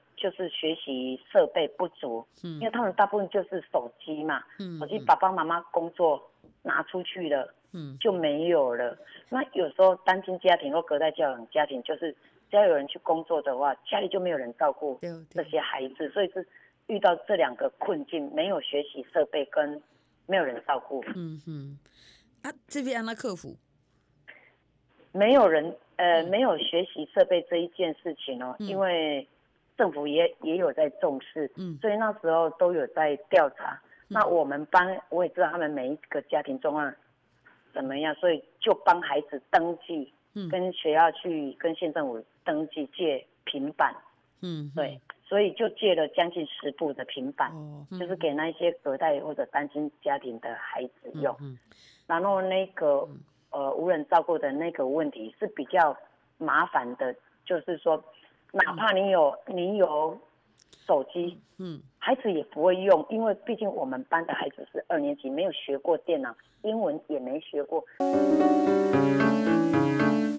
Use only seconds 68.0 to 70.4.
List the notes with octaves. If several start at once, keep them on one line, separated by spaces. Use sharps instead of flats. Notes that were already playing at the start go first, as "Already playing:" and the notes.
Already playing: C#4 F#4
G3 D4
D#4
D4 F#4
G3
C#3 C#4
A3 D4
E3 D4
C#3 D#4
A3 D4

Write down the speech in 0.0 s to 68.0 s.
就是学习设备不足，嗯，因为他们大部分就是手机嘛，嗯，手机爸爸妈妈工作拿出去了，嗯，就没有了。那有时候单亲家庭或隔代教养家庭，就是只要有人去工作的话，家里就没有人照顾这些孩子，所以是遇到这两个困境，没有学习设备跟没有人照顾。嗯哼，啊，这边让他克服，没有人。呃，没有学习设备这一件事情哦，嗯、因为政府也也有在重视，嗯，所以那时候都有在调查。嗯、那我们班我也知道他们每一个家庭状况怎么样，所以就帮孩子登记，嗯，跟学校去跟县政府登记借平板，嗯，对，所以就借了将近十部的平板，哦。嗯、就是给那些隔代或者单亲家庭的孩子用，嗯嗯、然后那个。嗯。呃，无人照顾的那个问题是比较麻烦的，就是说，哪怕你有你有手机，嗯，孩子也不会用，因为毕竟我们班的孩子是二年级，没有学过电脑，英文也没学过，